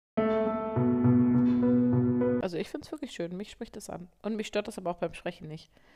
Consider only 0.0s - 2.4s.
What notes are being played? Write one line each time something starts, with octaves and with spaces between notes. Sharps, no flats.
A3
A3
B2
B2
B2
B3
B2
B3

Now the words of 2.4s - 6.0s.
Also ich finde es wirklich schön. Mich spricht das an. Und mich stört das aber auch beim Sprechen nicht.